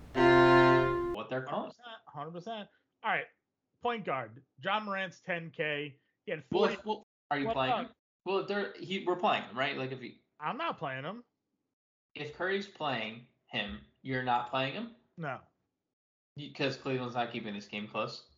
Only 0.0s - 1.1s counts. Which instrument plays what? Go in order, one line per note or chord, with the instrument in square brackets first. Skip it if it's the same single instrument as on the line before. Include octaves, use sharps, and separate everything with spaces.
[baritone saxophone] C3 [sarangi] F4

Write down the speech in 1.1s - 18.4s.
What they're calling. Hundred percent. All right. Point guard. Ja Morant's 10K. He had 40. if- well, are you What playing? about- him? Well, they're he. We're playing him, right? Like if he, I'm not playing him. if Curry's playing him, you're not playing him No. because Cleveland's not keeping this game close.